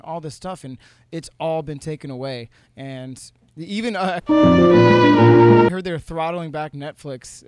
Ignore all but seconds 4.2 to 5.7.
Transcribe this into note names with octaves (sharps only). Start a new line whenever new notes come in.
D#4 D5
F2
F3
A#2 B4
G#3
D4
A#2 A#4
A#2
G#3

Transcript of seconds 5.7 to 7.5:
heard they're throttling back Netflix.